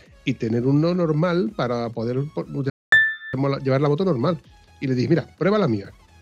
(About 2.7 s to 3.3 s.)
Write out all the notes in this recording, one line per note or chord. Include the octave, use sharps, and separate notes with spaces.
A6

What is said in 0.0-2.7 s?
y tener uno normal para poder po-